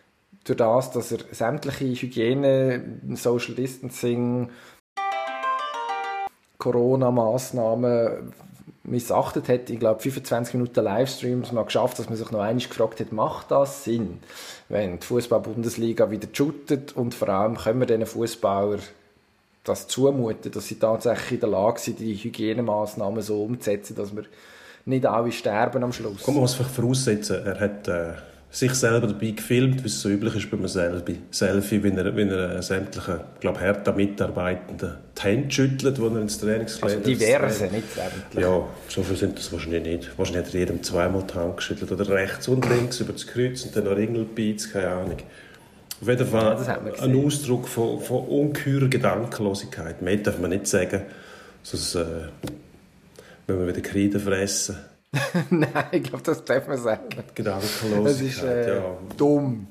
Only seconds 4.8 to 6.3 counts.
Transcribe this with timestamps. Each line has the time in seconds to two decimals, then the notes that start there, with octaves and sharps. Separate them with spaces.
4.97 G4
5.12 E4
5.27 C4
5.43 C5
5.59 D5
5.74 A#4
5.89 G4
6.04 G4